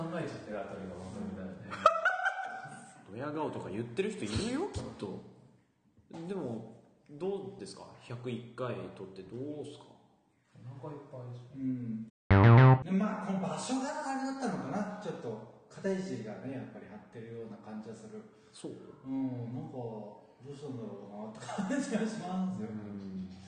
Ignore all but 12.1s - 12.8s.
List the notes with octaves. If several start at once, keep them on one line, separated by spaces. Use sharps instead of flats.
G2
A#2
C3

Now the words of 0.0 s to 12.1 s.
えちゃってるあたりがまとめだよね。ドヤ顔とか言ってる人いるよきっと。でもどうですか？101回撮ってどうですか？お腹いっぱいですうん。